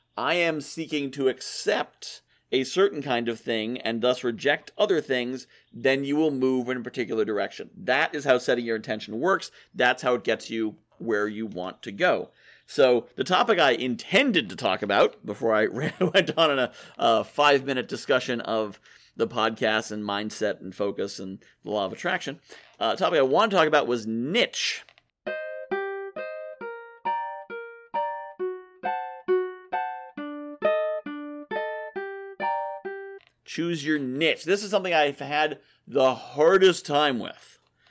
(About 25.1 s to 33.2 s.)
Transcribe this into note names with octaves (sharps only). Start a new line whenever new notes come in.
C5 D#5
G4
C5 D#5
A#4
D5 G5 A#5
A#4
D5 G5 A#5
F#4
C5 F#5 A5
F#4
C5 F#5 A5
D4
A4 D#5
D4
A4 D#5
G4
D5 G5 A#5
G4